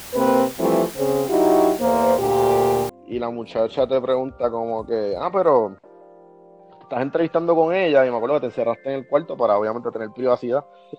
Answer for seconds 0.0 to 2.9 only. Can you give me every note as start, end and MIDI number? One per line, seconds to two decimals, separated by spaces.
0.14 0.44 48
0.14 0.44 58
0.14 0.44 60
0.14 0.44 71
0.59 0.82 52
0.59 0.82 53
0.59 0.82 55
0.59 0.82 57
0.59 0.82 60
0.59 0.82 64
0.96 1.24 49
0.96 1.24 60
1.28 1.73 54
1.28 1.73 63
1.28 1.73 64
1.28 1.73 66
1.28 1.73 67
1.80 2.13 40
1.80 2.13 58
1.80 2.13 72
2.19 2.85 38
2.19 2.85 46
2.19 2.85 67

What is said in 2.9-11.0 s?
y la muchacha te pregunta como que, ah, pero estás entrevistando con ella y me acuerdo que te encerraste en el cuarto para obviamente tener privacidad